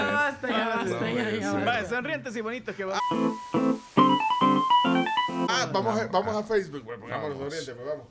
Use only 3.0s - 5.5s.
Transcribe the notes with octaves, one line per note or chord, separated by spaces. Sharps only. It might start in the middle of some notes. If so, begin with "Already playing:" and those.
Already playing: B5
E3 A3 C4
E3 A3 C4
D3 G3 C4 C6
B5
A5
B5
D3 G3 C4 C6
C6
B5
F3 A3 C4 F5
G5
A5
B5
F3 A3 C4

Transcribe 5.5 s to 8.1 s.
Ah, vamos a, vamos a Facebook, pues, pongamos los orientes, pues vamos.